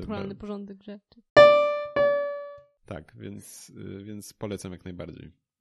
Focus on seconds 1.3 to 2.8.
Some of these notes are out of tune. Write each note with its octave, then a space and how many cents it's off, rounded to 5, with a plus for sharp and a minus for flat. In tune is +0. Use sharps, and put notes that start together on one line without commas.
D5 +0
D5 -40